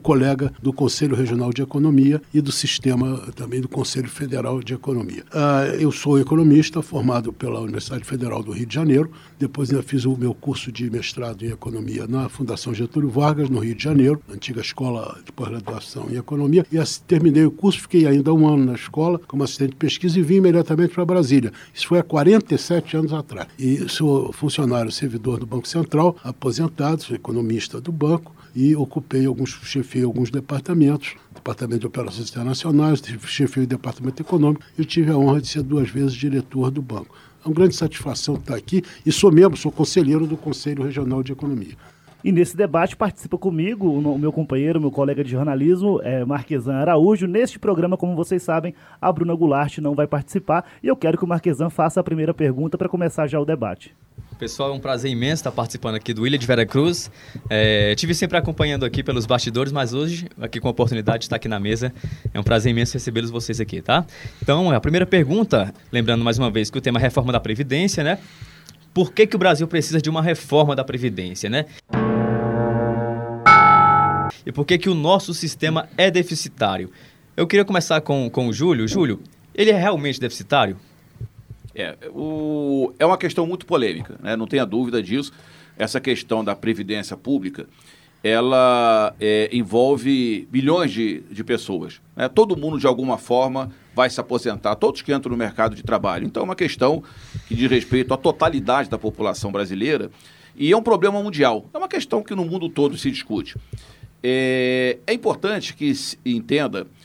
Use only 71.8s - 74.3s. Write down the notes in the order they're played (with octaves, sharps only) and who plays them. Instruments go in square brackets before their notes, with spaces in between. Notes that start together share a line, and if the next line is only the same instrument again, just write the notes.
[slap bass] B1 A3 [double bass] A#2
[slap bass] F#1 G#2 [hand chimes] G#5 A5 [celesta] E6 F#6 C#7